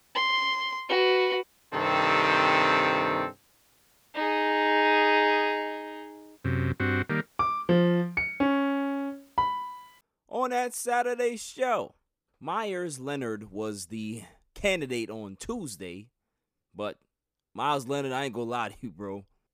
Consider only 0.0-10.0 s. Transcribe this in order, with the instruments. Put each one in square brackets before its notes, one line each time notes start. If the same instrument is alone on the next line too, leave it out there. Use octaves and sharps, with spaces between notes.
[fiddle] C6
F#4 B4
[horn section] G2 C3 D#3 C4 A4
[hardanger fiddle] D#4 G#4
[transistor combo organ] F#2 C3
G2 C4 F#4
D#3 G3 A#3
[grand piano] D6
F3
C#7
C#4
B5